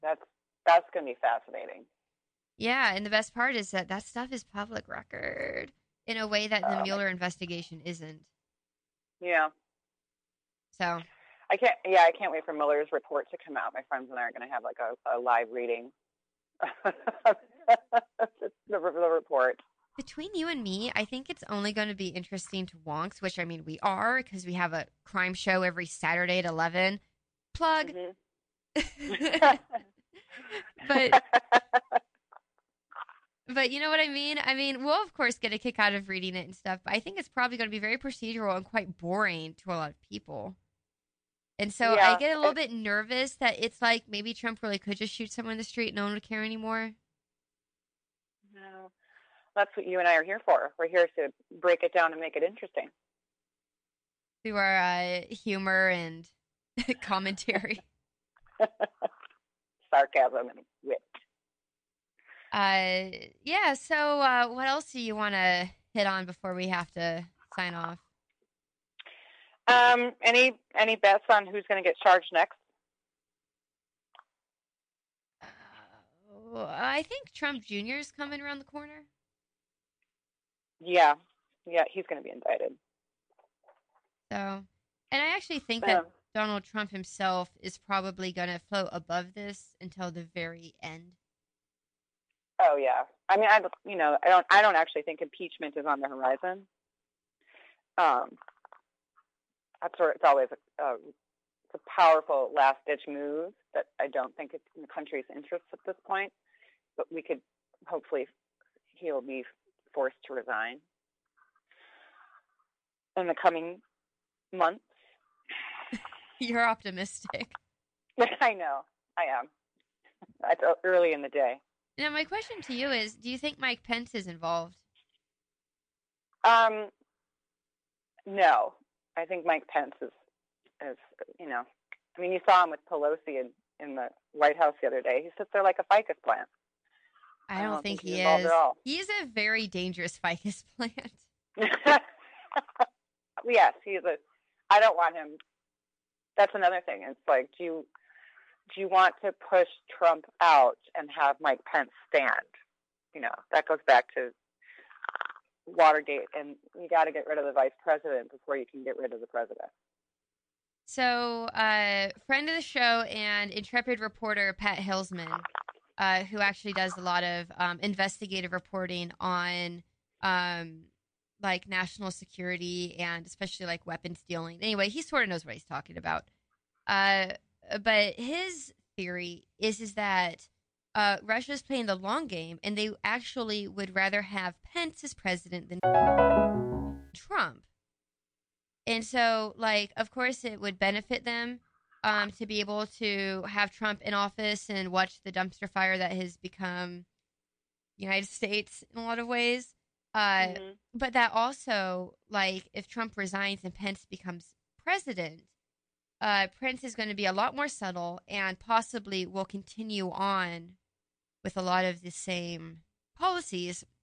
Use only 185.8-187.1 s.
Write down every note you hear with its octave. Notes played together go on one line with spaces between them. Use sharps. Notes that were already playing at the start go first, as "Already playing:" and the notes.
B2 C#5 F#5
E5 G#5
C#2
C#5 F#5
C#2 B4 E5
B4 E5
G#3
B2
C#2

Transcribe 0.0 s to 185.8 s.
That's that's going to be fascinating. Yeah, and the best part is that that stuff is public record in a way that the Oh. Mueller investigation isn't. Yeah. So, I can't. Yeah, I can't wait for Mueller's report to come out. My friends and I are going to have like a, a live reading. the, the report. between you and me, I think it's only going to be interesting to wonks, which I mean we are because we have a crime show every Saturday at 11. Plug. Mhm. but but you know what I mean? I mean, we'll of course get a kick out of reading it and stuff, but I think it's probably going to be very procedural and quite boring to a lot of people. And so Yeah, I get a little bit nervous that it's like maybe Trump really could just shoot someone in the street and no one would care anymore. no, that's what you and I are here for. We're here to break it down and make it interesting. Through our uh, humor and commentary. Sarcasm and wit. Uh, yeah. So, uh, what else do you want to hit on before we have to sign off? Um, any any bets on who's going to get charged next? Uh, I think Trump Jr. is coming around the corner. Yeah, yeah, he's going to be indicted. So, and I actually think that. Donald Trump himself is probably going to float above this until the very end. Oh yeah. I mean, I you know I don't I don't actually think impeachment is on the horizon. Um, that's where it's always a, a it's a powerful last ditch move that I don't think it's in the country's interest at this point. But we could hopefully he'll be forced to resign in the coming months. You're optimistic. I know I am. It's early in the day. Now, my question to you is: Do you think Mike Pence is involved? Um, no, I think Mike Pence is, is you know, I mean, you saw him with Pelosi in, in the White House the other day. He sits there like a ficus plant. I don't, think, he's he is. all. He's a very dangerous ficus plant. yes, he's a. I don't want him. That's another thing. It's like, do you do you want to push Trump out and have Mike Pence stand? You know, that goes back to Watergate, and you got to get rid of the vice president before you can get rid of the president. So, uh, friend of the show and intrepid reporter Pat Hillsman, uh, who actually does a lot of um, investigative reporting on um, like national security and especially like weapons dealing. Anyway, he sort of knows what he's talking about. Uh, but his theory is is that uh, is playing the long game, and they actually would rather have Pence as president than